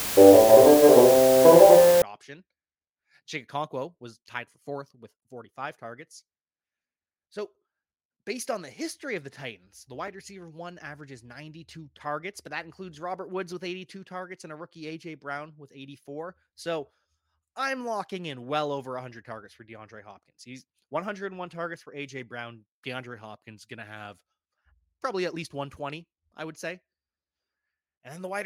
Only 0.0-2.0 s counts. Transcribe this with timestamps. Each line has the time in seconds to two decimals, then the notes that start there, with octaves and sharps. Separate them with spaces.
0.17 G2
0.33 A2
0.49 A2
0.56 C3
0.65 D3
0.81 D3
0.89 C3
0.95 B2
1.02 C3
1.45 E3
1.52 F3
1.60 G3
1.69 F3